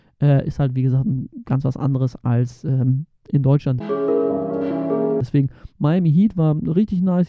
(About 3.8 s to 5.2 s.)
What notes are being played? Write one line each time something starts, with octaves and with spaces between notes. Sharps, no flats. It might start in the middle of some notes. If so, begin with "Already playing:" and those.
Already playing: E3 G#3
C#4 G#4
E3 A#4
G2
C#4
E3
A#3 G#4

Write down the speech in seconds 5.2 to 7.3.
Deswegen, Miami Heat war richtig nice.